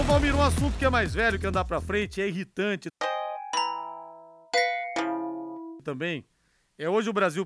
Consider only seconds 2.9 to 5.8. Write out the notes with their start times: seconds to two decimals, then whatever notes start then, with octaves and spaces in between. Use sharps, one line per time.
3.01 C5 D#5 G5 G#5
3.53 E3 A#5 B5
4.54 B4 F5 A#6 C7 C#7
4.96 C#3 F3 E4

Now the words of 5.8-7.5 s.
também é, hoje o Brasil